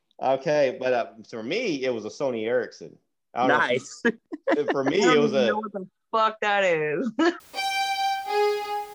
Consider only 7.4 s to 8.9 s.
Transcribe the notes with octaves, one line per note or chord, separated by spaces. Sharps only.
G5
G#4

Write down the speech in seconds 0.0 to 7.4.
Okay, but uh, for me, it was a Sony Ericsson. Nice. for me, it was a. What the fuck that is?